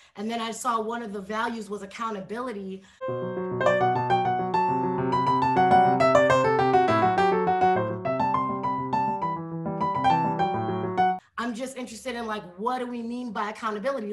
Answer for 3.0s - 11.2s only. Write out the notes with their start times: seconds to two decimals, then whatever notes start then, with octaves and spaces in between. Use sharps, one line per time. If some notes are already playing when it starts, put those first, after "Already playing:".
Already playing: C5
3.08 B2
3.22 F#3
3.37 F#3
3.51 B2
3.61 C5
3.66 F#3 D5
3.80 B2 F#5
3.95 B2 A5
4.10 F#3 G5
4.25 B2 F#5
4.39 F#3
4.54 F#3 A5
4.68 C3
4.83 F#3
4.98 C3
5.12 C3 B5
5.27 C3 B5
5.42 C3 A5
5.56 F#3 F#5
5.71 G3 F#5
5.85 C3
6.00 C3 E5
6.15 C3 D5
6.29 C3 C5
6.44 C3 A4
6.59 C3 G4
6.73 C3 F#4
6.88 A2 E4
7.02 F#3 F#4
7.17 F#3 G4
7.31 F#3 A4
7.46 F#3 F#4
7.61 F#3 F#4
7.75 A2 C5
7.90 F#3
8.05 C3 E5
8.20 G3 A5
8.34 C3 C6
8.49 G3
8.63 C3 B5
8.78 C3
8.93 G3 A5
9.08 G3
9.22 E3 B5
9.36 E3
9.51 E3
9.66 G3
9.81 G3 B5
9.95 C3 B5
10.04 G5
10.10 E3 A5
10.24 G3
10.39 F#3 G5
10.54 A2
10.68 F#3
10.83 F#3
10.98 F#3 F#5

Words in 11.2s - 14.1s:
I'm just interested in like what do we mean by accountability?